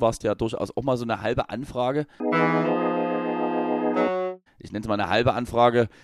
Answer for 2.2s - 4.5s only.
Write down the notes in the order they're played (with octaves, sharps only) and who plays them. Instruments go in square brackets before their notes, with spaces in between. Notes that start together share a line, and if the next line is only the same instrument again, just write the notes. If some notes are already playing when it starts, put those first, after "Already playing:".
Already playing: [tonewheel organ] B3 D#4 G#4
[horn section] E3
F3
F#3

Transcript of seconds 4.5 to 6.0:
Ich nenne es mal eine halbe Anfrage,